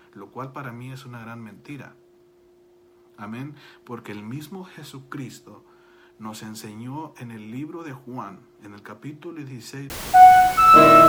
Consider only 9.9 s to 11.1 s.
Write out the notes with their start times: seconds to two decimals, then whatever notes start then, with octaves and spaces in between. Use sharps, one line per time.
10.13 F#5
10.57 E6
10.74 A#2 D#3 E4